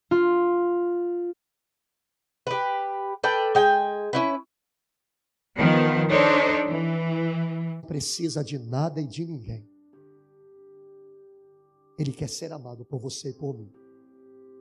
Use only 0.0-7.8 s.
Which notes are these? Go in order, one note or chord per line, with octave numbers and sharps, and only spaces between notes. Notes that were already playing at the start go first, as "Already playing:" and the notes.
F4
G4 B4
A4 B4 D5 G5
G#3 G5 G#5
C#4 E4 B4
D#3 F3 B3
D4 D#4 A4 C5 C#5
E3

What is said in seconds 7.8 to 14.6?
precisa de nada e de ninguém. Ele quer ser amado por você e por mim.